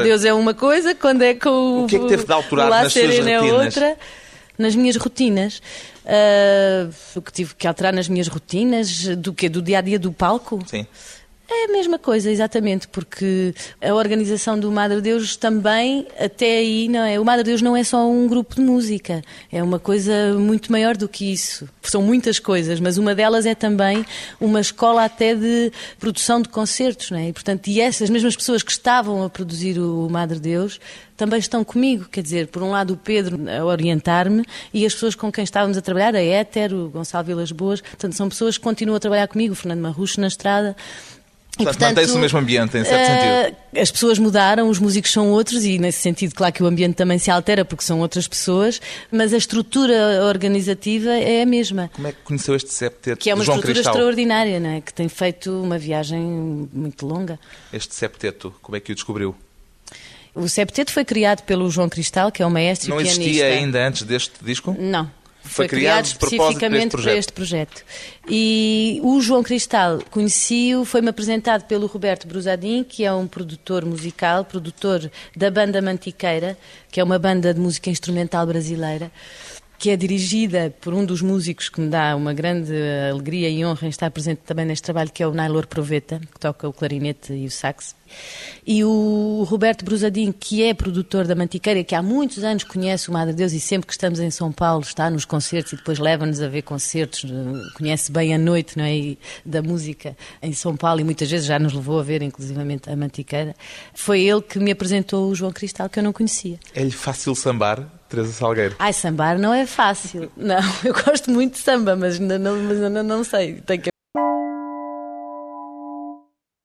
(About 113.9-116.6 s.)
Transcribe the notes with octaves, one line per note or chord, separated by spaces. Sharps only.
D4 D5 F5 G#5 B5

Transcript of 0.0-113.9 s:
Deus é uma coisa, quando é com o, O que é que teve de alterar nas suas é outra. Nas minhas rotinas, Ah, o que tive que alterar nas minhas rotinas, do que do dia a dia do palco, Sim. É a mesma coisa, exatamente, porque a organização do Madre Deus também, até aí, não é? O Madre Deus não é só um grupo de música, é uma coisa muito maior do que isso. São muitas coisas, mas uma delas é também uma escola até de produção de concertos, não é? E, portanto, e essas mesmas pessoas que estavam a produzir o Madre Deus também estão comigo, quer dizer, por um lado o Pedro a orientar-me e as pessoas com quem estávamos a trabalhar, a Éter, o Gonçalo Vilas Boas, portanto, são pessoas que continuam a trabalhar comigo, o Fernando Marrucho na estrada. E, Portanto, mantém-se o mesmo ambiente, em certo eh, sentido. As pessoas mudaram, os músicos são outros e, nesse sentido, claro que o ambiente também se altera porque são outras pessoas, mas a estrutura organizativa é a mesma. Como é que conheceu este septeto Que é uma João estrutura Cristal? extraordinária, não é? que tem feito uma viagem muito longa. Este septeto, como é que o descobriu? O septeto foi criado pelo João Cristal, que é o maestro Não e pianista. existia ainda antes deste disco? Não. Foi, criado, criado este especificamente para este projeto. E o João Cristal, conheci-o, foi-me apresentado pelo Roberto Brusadin, que é um produtor musical, produtor da banda Mantiqueira, que é uma banda de música instrumental brasileira, que é dirigida por um dos músicos que me dá uma grande alegria e honra em estar presente também neste trabalho, que é o Nailor Proveta, que toca o clarinete e o sax. E o Roberto Brusadin, que é produtor da Mantiqueira, que há muitos anos conhece o Madre Deus e sempre que estamos em São Paulo está nos concertos e depois leva-nos a ver concertos, eh, conhece bem a noite não é? Da música em São Paulo e muitas vezes já nos levou a ver, inclusivamente, a Mantiqueira. Foi ele que me apresentou o João Cristal, que eu não conhecia. É-lhe fácil sambar, Teresa Salgueiro? Ai, sambar não é fácil. Não, eu gosto muito de samba, mas ainda não, mas ainda não sei, tenho que